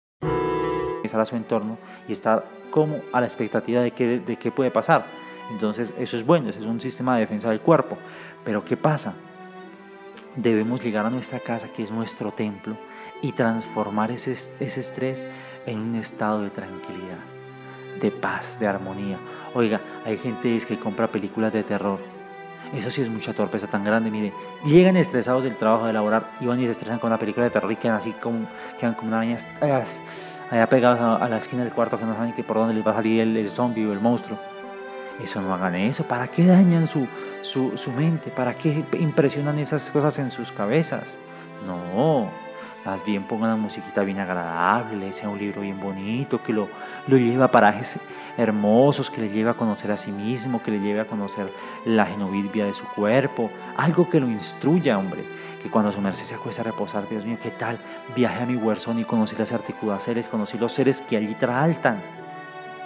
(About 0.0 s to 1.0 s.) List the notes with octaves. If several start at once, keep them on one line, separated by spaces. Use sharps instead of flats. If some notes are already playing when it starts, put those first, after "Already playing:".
B1 D#3 E3 F#4 A4 A#4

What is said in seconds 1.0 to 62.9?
estar a su entorno y estar como a la expectativa de qué, de qué puede pasar. Entonces, eso es bueno, eso es un sistema de defensa del cuerpo. Pero ¿qué pasa? Debemos llegar a nuestra casa, que es nuestro templo, y transformar ese, ese estrés en un estado de tranquilidad, de paz, de armonía. Oiga, hay gente que compra películas de terror. Eso sí es mucha torpeza tan grande. Mire, llegan estresados del trabajo de elaborar y van y se estresan con una película de terror y quedan así como, quedan como una araña allá pegados a, la esquina del cuarto que no saben que por dónde les va a salir el, el zombie o el monstruo. Eso no hagan eso. ¿Para qué dañan su, su, su mente? ¿Para qué impresionan esas cosas en sus cabezas? No, más bien pongan una musiquita bien agradable, le sea un libro bien bonito, que lo, lo lleve a parajes hermosos, que le lleve a conocer a sí mismo, que le lleve a conocer la genovidvia de su cuerpo, algo que lo instruya, hombre, que cuando su merced se acuesta a reposar, Dios mío, ¿qué tal? Viaje a mi huerzón y conocí las seres, conocí los seres que allí traaltan